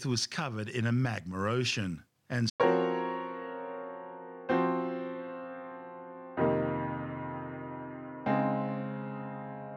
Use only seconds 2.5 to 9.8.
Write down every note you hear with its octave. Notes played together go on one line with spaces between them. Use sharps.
F3 C4 F#4 A#4 C#5
F3 C4 F#4 C5
F2 C3 D#3 A#3 D#4
C#3 G#3 C4 D#4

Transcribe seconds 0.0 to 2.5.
was covered in a magma ocean, and